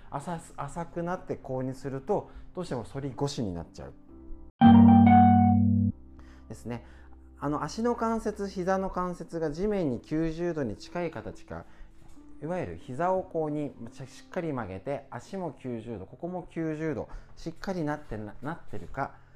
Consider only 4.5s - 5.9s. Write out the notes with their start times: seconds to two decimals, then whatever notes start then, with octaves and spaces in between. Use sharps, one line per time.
4.61 G2 E3 A#3 G5
4.74 A#5
4.88 G5
5.07 F#5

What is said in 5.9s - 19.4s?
ですね。あの足の関節膝の関節が地面に90度に近い形か いわゆる膝をこうにしっかり曲げて足も90度ここも90度しっかりなってなってるか